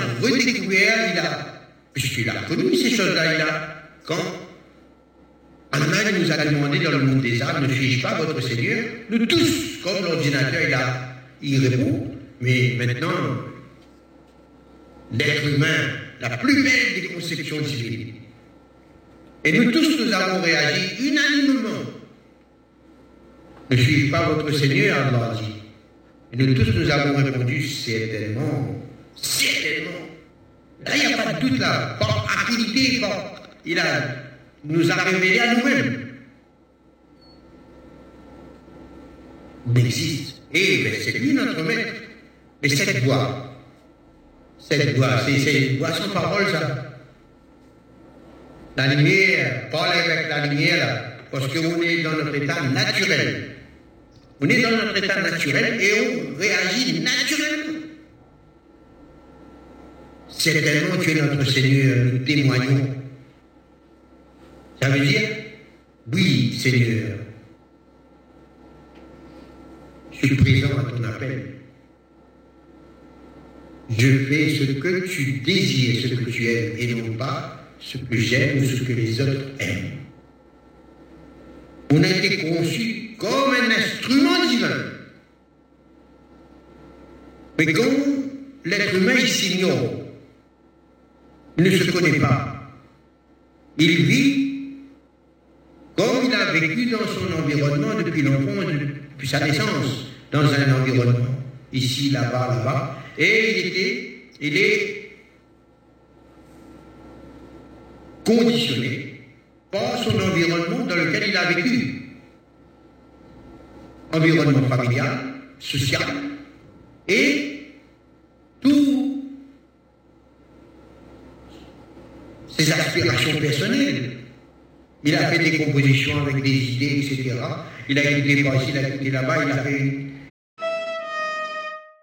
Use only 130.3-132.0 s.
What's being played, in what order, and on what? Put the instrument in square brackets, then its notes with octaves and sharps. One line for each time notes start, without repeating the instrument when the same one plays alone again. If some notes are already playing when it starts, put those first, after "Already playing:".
[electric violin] E5
D#5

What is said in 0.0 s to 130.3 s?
redécouvert, il a, puisqu'il a connu ces choses-là, il a, quand Allemagne nous a demandé dans le monde des arts, ne suis-je pas votre Seigneur Nous tous, comme l'ordinateur, il, a, il répond, mais maintenant, l'être humain, la plus belle des conceptions divines. Et nous tous, nous avons réagi unanimement. Ne suis-je pas votre Seigneur Allah dit. Et nous tous, nous avons répondu certainement, certainement. Là, il n'y a pas de doute là. Par affinité, il a nous a révélé à nous-mêmes. On existe. Et ben, c'est lui notre maître. Mais cette voix, cette voix, c'est une voix sans parole, ça. La lumière, parler avec la lumière, là, parce qu'on est dans notre état naturel. On est dans notre état naturel et on réagit naturellement. Tu es notre Seigneur, nous témoignons ça veut dire, oui Seigneur, je suis présent à ton appel. Je fais ce que tu désires, ce que tu aimes, et non pas ce que j'aime ou ce que les autres aiment. On a été conçu comme un instrument divin. Mais quand l'être humain s'ignore, ne se connaît pas, il vit comme il a vécu dans son environnement depuis l'enfance, depuis sa naissance, dans un environnement, ici, là-bas, là-bas, et il était, il est conditionné par son environnement dans lequel il a vécu. Environnement familial, social, et tout ses aspirations personnelles il a fait des compositions avec des idées, etc. Il a écouté par ici, il a écouté là-bas, il a fait une